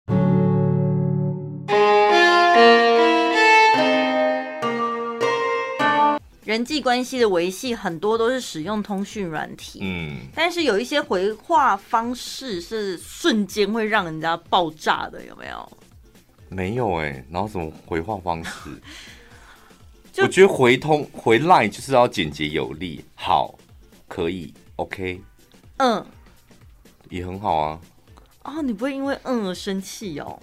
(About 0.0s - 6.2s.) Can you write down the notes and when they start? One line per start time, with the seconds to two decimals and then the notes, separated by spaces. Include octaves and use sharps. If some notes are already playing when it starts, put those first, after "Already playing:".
0.08 A2 D3 F#3 C#4
1.69 G#3
2.11 F4
2.53 A#3
2.96 E4
3.33 A4
3.74 C4 D#4
4.62 A#3
5.21 A#4 C5
5.79 A3 D4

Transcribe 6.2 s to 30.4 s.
人际关系的维系很多都是使用通讯软体，嗯，但是有一些回话方式是瞬间会让人家爆炸的，有没有？没有哎、欸，然后什么回话方式？就我觉得回通回 line 就是要简洁有力，好，可以，OK，嗯，也很好啊。哦，你不会因为嗯而生气哦？